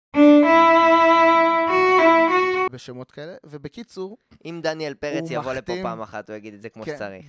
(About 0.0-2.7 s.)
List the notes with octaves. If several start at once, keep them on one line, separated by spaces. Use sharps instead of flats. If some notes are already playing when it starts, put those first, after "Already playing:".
D4
E4
F#4
E4
F#4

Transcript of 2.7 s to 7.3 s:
בשמות כאלה. ובקיצור, אם דניאל פרץ יבוא לפה פעם אחת, הוא יגיד את זה כמו כן, שצריך.